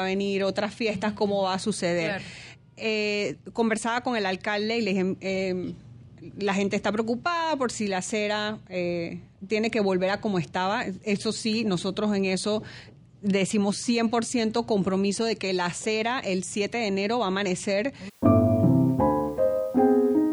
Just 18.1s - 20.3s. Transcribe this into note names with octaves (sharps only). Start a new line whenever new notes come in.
G1 A2 E5 D6
C3 E3
D2 C5 G#5 B5
C5 D#5
B3 C4 G#4 G5
D#4